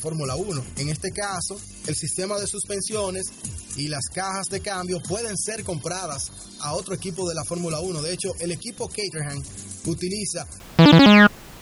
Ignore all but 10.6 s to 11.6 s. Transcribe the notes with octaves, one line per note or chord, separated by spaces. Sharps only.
E3
D4
E3
C#4
G#3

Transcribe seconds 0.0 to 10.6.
Fórmula 1. En este caso, el sistema de suspensiones y las cajas de cambio pueden ser compradas a otro equipo de la Fórmula 1. De hecho, el equipo Caterham utiliza